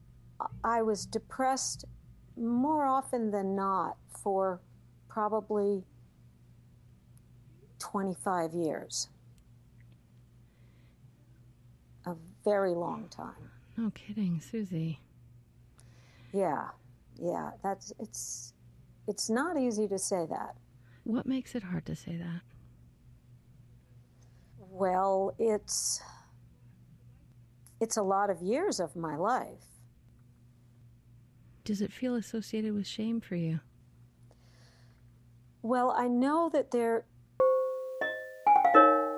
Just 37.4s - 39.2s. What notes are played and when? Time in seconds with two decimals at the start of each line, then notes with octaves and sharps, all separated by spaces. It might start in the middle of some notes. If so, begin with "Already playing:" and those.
Already playing: G4 C5
38.01 D#5
38.47 G#5
38.56 G5
38.65 F5
38.74 D#4 A#4 C#5 D#5